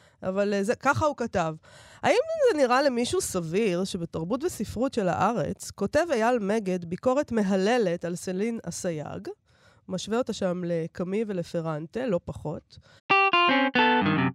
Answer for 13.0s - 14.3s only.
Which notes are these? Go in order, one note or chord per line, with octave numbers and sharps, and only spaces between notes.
G4
F4
C4 C#4
B3 A4
G2 D#3
F#2 C3